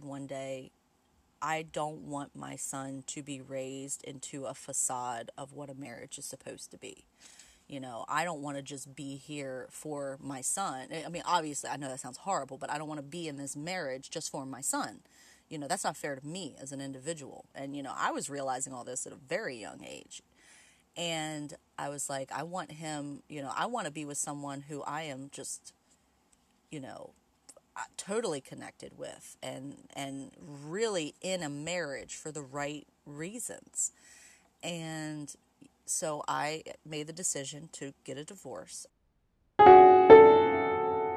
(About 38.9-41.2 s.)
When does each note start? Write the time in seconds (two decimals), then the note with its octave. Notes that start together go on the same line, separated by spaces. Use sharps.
39.59 G#4
39.66 F#4
40.10 A4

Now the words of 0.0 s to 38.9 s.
one day I don't want my son to be raised into a facade of what a marriage is supposed to be. You know, I don't want to just be here for my son. I mean, obviously, I know that sounds horrible, but I don't want to be in this marriage just for my son. You know, that's not fair to me as an individual. And, you know, I was realizing all this at a very young age. And I was like, I want him, you know, I want to be with someone who I am just, you know, Uh, totally connected with and and really in a marriage for the right reasons. And so I made the decision to get a divorce